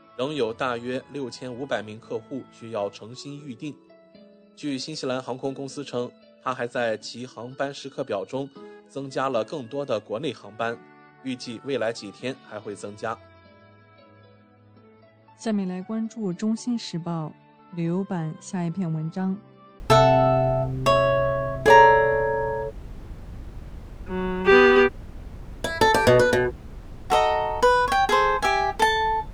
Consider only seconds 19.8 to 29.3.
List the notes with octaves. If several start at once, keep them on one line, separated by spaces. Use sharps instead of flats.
C3 A4 E5 F#5
C#5 E5
G#4 A4 C#5 D5 A#5
F#3
B3 G4
E4
A4
G4
B2
B4
B2
F#4 A4 D#5 A#5
B4
C#5 G5
G#4 A4 C5
G4 E5 G#5
A4 A5